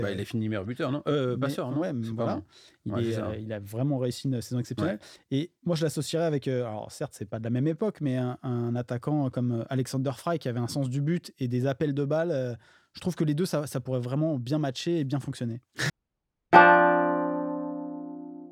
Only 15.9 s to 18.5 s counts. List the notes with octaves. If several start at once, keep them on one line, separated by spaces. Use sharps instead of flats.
F3 C4 D4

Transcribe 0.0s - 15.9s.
Bah, il est fini meilleur buteur, non? Euh, Passeur, non? ouais, voilà. Il, il, a vraiment réussi une saison exceptionnelle. Et moi, je l'associerais avec. Euh, alors, certes, c'est pas de la même époque, mais un, un, attaquant comme Alexander Fry qui avait un sens du but et des appels de balles je trouve que les deux, ça, pourrait vraiment bien matcher et bien fonctionner.